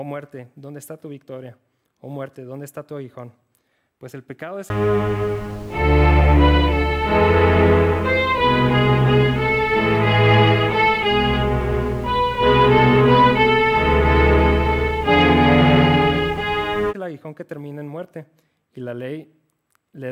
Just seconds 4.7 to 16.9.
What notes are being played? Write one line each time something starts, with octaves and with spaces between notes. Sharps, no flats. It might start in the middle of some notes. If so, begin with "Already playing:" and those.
Already playing: G#2 G#3
D2 D3 F3 A4
B4
A4
F2 E3 G#3
C5
C2 B2 G#3 B4
G#4
G#4
A4
A2 E3 G#3
G#4
A4
C2 B2 G#3 G#4
B4
C2 B2 G#3 B4
A4
B4
A4
D2 C3 E3 G#3
A4
A4
E2 D3 F3 G#4
G#4
G#2 G#3 G#4